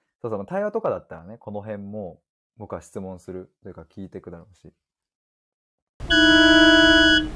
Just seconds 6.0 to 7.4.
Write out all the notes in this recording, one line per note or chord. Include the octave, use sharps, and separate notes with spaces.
D#4 E4 F#6 G#6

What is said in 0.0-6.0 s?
そうそう、対話とかだったらね、この辺も僕は質問するというか聞いてくだろうし。